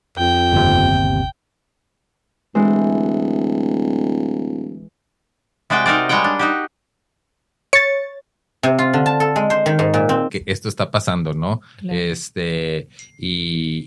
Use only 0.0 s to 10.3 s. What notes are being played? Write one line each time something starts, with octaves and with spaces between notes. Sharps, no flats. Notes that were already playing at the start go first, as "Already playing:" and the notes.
F2 G5
G1 D#2 C3
D1 E3 G#3 C5
C3 G#3 F#4 D5 G5
D#4 A#4 C5 D5
G3 G#3 C#5 F#5 G5
D4
D#4 F#4 G4
C#5 A6 C#7
C3
F4
D3
A5
A4
G#3
C5
D#3
G#2
A#2
C4